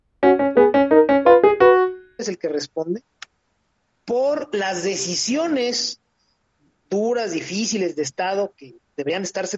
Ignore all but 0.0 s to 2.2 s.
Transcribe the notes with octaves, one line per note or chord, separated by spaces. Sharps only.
C#4 F#4
C#4
B3 G#4
C#4
D#4 A#4
C#4
F4 B4
G#4
F#4 B4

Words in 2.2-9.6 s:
es el que responde, por las decisiones duras, difíciles de Estado que deberían estarse